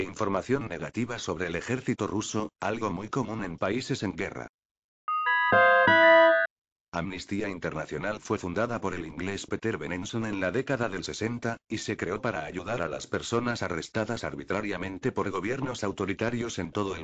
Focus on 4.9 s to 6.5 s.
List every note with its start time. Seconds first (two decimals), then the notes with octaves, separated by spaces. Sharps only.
5.08 D#6
5.26 B5 G#6
5.52 C5 F5 G6
5.87 E4 B5 F#6
6.01 A6 B6